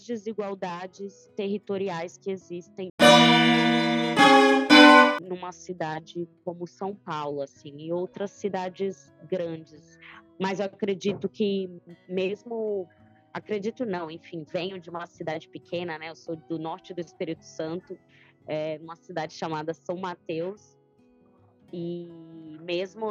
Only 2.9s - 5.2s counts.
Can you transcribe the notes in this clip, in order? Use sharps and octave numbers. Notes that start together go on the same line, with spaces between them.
E3 A#3 D5
C4 G#4
B3 D4 B4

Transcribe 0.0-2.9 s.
desigualdades territoriais que existem